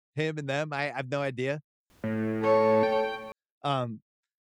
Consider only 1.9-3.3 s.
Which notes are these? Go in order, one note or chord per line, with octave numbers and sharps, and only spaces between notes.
A2
A4 C#5
G5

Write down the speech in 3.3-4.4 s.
Um,